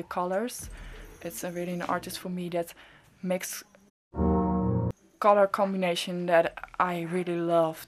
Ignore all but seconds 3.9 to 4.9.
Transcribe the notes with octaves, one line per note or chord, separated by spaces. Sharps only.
D#2 F#3
F2 A#2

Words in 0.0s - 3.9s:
colors, it's really an artist for me that makes